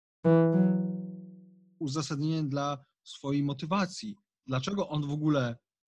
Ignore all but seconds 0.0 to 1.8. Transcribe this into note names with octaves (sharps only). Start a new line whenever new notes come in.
E3
F#3